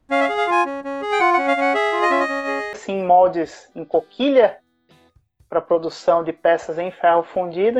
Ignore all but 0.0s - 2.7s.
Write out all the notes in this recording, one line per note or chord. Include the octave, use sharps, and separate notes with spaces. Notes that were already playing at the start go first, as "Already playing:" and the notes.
C#4 F5
E5
F5
G#4
F5
F4 G#5
C#4
C#4
G#4
G5
F4 F#5
C#4 F#5
F5
C#4 F#5
G#4 E5
F4
D#5
C#4 E5
D#5
C#4
G#4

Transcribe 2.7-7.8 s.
sim moldes em coquilha para produção de peças em ferro fundido.